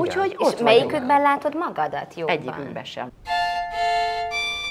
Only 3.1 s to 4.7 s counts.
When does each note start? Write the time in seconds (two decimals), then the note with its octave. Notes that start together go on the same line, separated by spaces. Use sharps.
3.27 F5 A5
3.72 A4 F5
4.32 D6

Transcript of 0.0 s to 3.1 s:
Úgyhogy ott És melyikükben látod magadat jobban? Egyikükben sem.